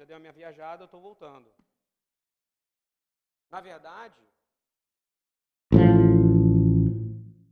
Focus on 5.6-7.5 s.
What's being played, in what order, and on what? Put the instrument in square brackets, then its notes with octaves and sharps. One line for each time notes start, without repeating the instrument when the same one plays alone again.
[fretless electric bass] A1 A2 F3